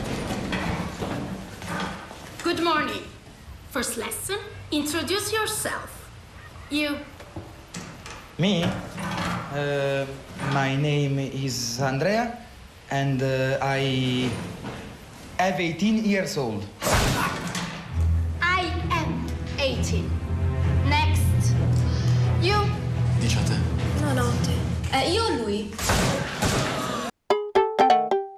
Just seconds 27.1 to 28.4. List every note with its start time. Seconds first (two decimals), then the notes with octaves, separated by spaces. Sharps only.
27.30 G#4 B5
27.55 G4 A4
27.79 C4 A4 G5
27.90 D#3 A3 F#5
28.11 G4